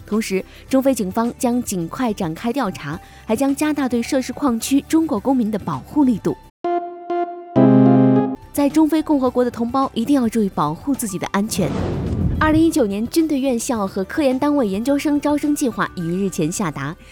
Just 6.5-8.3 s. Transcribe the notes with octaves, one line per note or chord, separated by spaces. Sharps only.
F4
F4
C3 G#3 C4 E4
F4
G#4